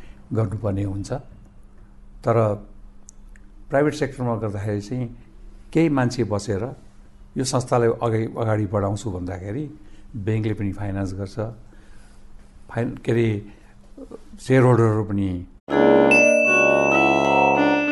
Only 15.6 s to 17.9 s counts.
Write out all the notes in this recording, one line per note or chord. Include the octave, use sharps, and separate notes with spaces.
C#2 A#3 D4 E4 G#4 D5
D5 D#5 E7
C#2 F#4
E4 E5 F#5
C5 F#5 A#5
D4